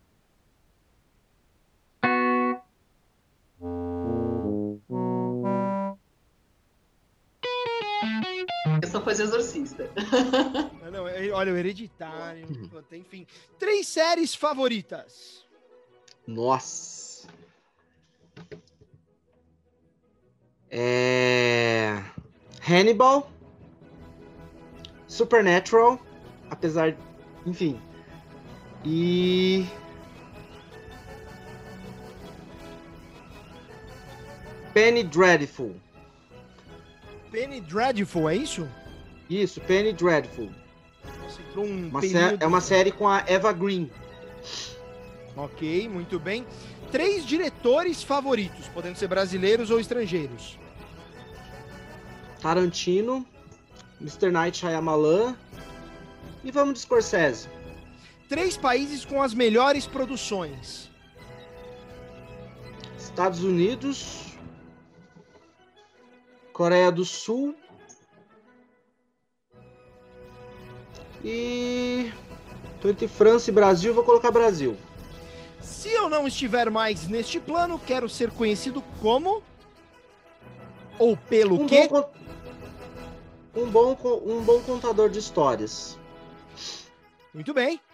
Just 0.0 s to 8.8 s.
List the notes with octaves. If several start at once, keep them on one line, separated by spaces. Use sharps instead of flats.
B3 F#4
F2
A#2
G#2
B2 F#3
G3
B4
A#4
G#4
A3
F#4
F5
D#3